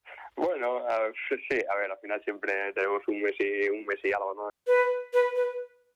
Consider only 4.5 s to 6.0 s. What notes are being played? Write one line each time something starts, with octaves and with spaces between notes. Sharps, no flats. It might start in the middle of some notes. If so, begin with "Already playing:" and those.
B4
B4
B4